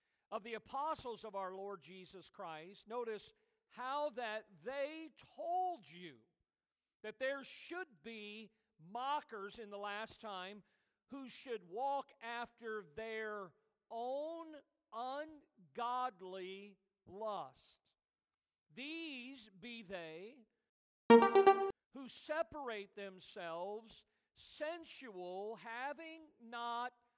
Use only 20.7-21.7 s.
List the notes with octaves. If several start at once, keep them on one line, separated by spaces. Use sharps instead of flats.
A#3 A#4
G4
G4
G4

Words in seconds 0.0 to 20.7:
of the apostles of our Lord Jesus Christ. Notice how that they told you that there should be mockers in the last time who should walk after their own ungodly lust. These be they